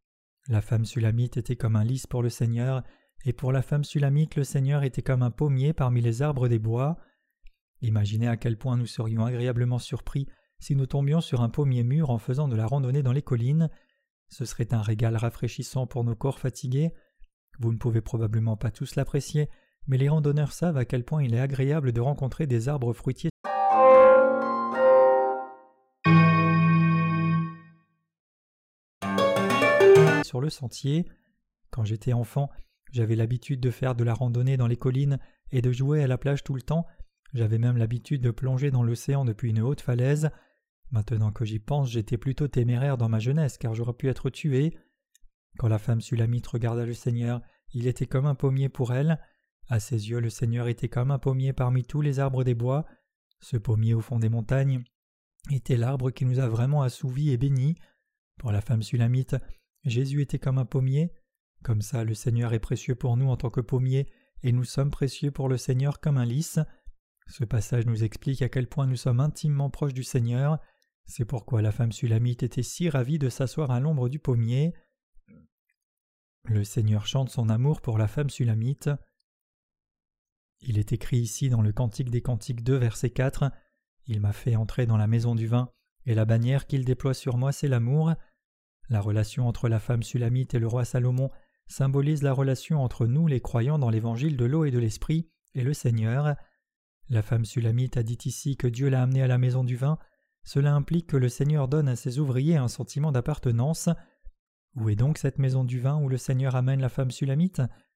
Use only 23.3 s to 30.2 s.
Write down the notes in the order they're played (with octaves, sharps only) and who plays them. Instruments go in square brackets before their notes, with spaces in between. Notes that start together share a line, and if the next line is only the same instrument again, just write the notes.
[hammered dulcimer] D5 G5 G#5 A#5
A2 C5 C#6
A#2 C#4
C6
C3 D#4 F5 A#5
[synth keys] G#2 E3 C#6 G6 A#6 D#7
[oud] G2
C#5
G3
C#4
D5
G4
D#3
D4